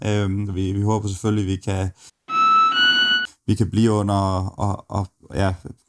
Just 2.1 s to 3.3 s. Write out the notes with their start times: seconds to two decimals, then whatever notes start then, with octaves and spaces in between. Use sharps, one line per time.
2.31 E6
2.74 F#6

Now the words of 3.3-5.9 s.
vi kan blive under og, og, og ja,